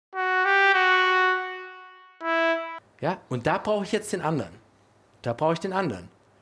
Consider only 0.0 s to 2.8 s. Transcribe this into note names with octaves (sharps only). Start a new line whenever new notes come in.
F#4
G4
F#4
E4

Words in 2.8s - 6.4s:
Ja? Und da brauche ich jetzt den anderen. Da brauche ich den anderen.